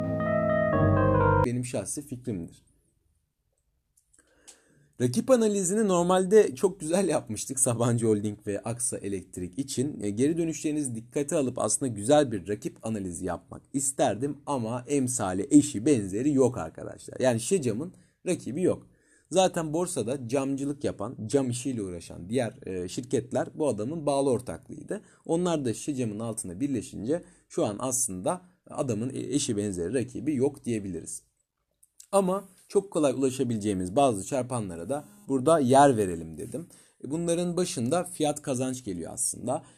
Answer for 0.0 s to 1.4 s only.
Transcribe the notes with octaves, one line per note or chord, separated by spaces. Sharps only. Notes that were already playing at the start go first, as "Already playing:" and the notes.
Already playing: G#2 E3 A3 C4 D#5
D#5
E5
D#5
G1 G2 D#3 C#5
C5
B4
A#4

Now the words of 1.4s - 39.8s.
Benim şahsi fikrimdir. Rakip analizini normalde çok güzel yapmıştık Sabancı Holding ve Aksa Elektrik için. E, geri dönüşlerinizi dikkate alıp aslında güzel bir rakip analizi yapmak isterdim ama emsali eşi benzeri yok arkadaşlar. Yani Şecam'ın rakibi yok. Zaten borsada camcılık yapan, cam işiyle uğraşan diğer e, şirketler bu adamın bağlı ortaklığıydı. Onlar da Şecam'ın altına birleşince şu an aslında adamın eşi benzeri rakibi yok diyebiliriz. Ama çok kolay ulaşabileceğimiz bazı çarpanlara da burada yer verelim dedim. Bunların başında fiyat kazanç geliyor aslında.